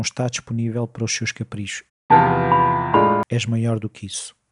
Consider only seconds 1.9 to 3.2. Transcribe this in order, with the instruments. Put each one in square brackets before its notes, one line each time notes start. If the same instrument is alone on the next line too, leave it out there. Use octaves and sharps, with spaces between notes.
[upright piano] E2 C3 F3 B3 F4 [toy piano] A5
[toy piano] B5
[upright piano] A2 G#3 D4 F4 [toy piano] B5